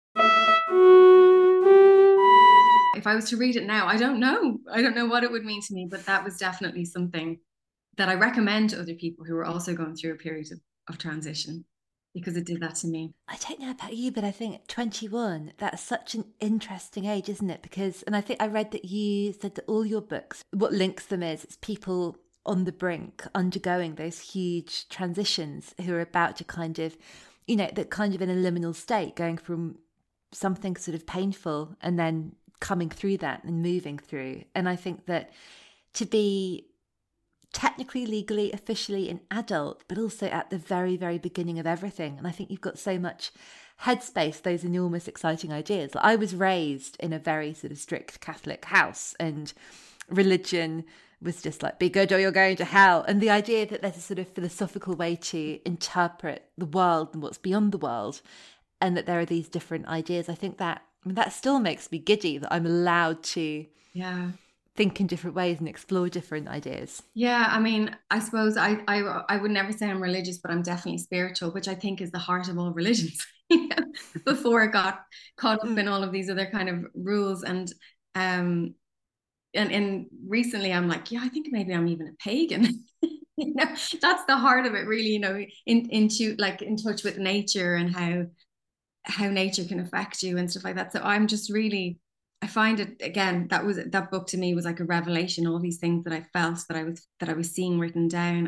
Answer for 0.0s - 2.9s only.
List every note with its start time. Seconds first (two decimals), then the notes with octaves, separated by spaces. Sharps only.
0.18 E5
0.72 F#4
1.64 G4
2.20 B5